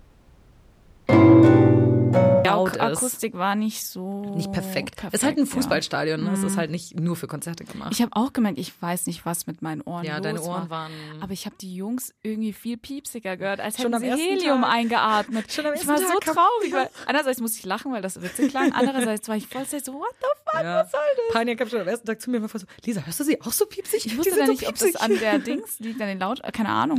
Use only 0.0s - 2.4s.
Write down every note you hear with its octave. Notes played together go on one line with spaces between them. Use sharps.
G#2 B2 B3 C#4 E4 C5
D4 F#4 G4
G2 F#3 F#5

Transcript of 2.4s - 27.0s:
laut Ak ist Akustik war nicht so nicht perfekt. Es ist halt ein ja. Fußballstadion, ne? es ist halt nicht nur für Konzerte gemacht. Ich habe auch gemerkt, ich weiß nicht, was mit meinen Ohren Ja, los deine Ohren war. waren- Aber ich habe die Jungs irgendwie viel piepsiger gehört, als Schon hätten sie Helium Tag. eingeatmet. Schon am ich war so Tag kam- traurig, weil einerseits musste ich lachen, weil das witzig klang, andererseits war ich voll so, what the fuck, was soll das? Pania kam schon am ersten Tag zu mir und war so, Lisa, hörst du sie auch so piepsig? Ich wusste dann nicht, ob das an der Dings liegt, an den Laut, keine Ahnung,